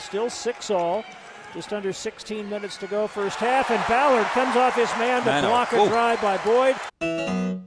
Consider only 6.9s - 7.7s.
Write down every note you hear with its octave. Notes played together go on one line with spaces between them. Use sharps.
E3 E4
C#4
F#2 B3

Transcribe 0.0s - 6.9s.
Still six all. Just under 16 minutes to go first half, and Ballard comes off his man to block a drive by Boyd.